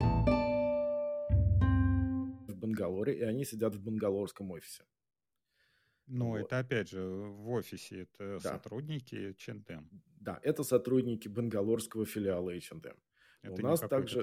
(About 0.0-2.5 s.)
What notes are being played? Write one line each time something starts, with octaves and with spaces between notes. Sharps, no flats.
D#1 A1 E2 A5
B3 D5 A5
C#2 F#2 A2
C4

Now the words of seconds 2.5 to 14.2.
в Бангалоре, и они сидят в бангалорском офисе. Ну, вот. это опять же в офисе, это да. сотрудники H&M. Да, это сотрудники бангалорского филиала H&M. Это у нас также